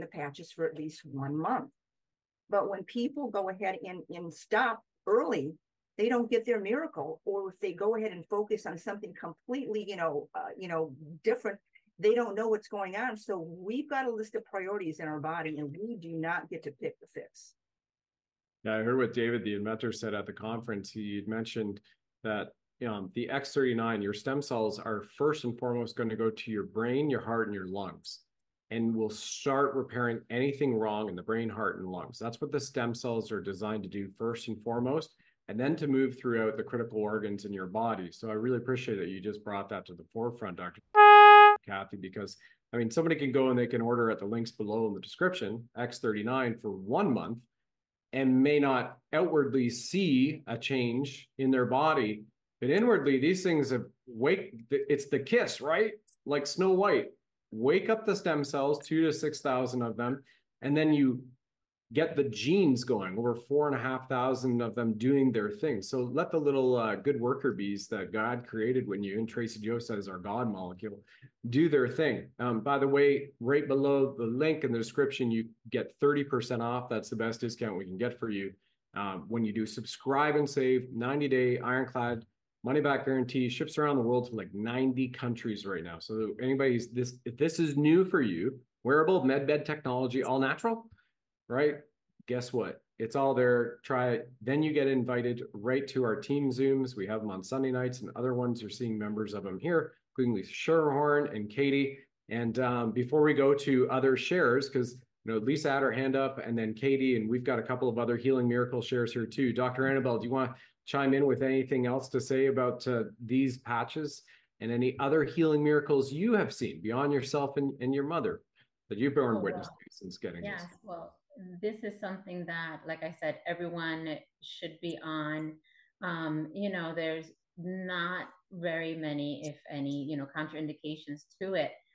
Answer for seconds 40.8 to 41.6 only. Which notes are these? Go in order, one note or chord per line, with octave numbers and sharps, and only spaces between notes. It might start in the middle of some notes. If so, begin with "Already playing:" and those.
G#4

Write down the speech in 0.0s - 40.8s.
the patches for at least one month. But when people go ahead and, and stop early, they don't get their miracle or if they go ahead and focus on something completely you know uh, you know different they don't know what's going on. So we've got a list of priorities in our body and we do not get to pick the fix. Yeah i heard what david the inventor said at the conference. He mentioned that um, the x39 your stem cells are first and foremost going to go to your brain your heart and your lungs and will start repairing anything wrong in the brain heart and lungs. That's what the stem cells are designed to do first and foremost and then to move throughout the critical organs in your body. So I really appreciate that you just brought that to the forefront, Dr.